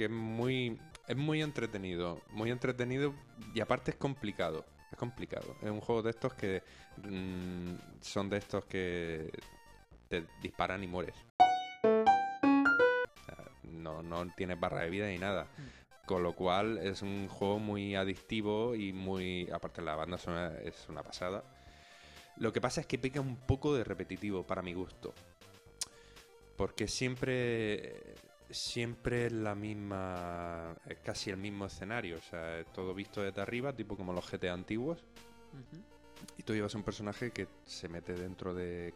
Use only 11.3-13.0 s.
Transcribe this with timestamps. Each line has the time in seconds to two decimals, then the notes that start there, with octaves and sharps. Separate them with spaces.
11.40 F#5
11.84 A3
12.06 G5
12.43 C#4
12.65 F6
12.79 B4